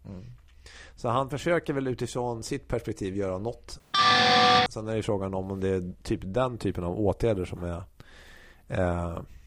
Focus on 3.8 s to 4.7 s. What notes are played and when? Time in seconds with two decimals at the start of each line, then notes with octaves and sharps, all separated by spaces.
3.95 B3 G4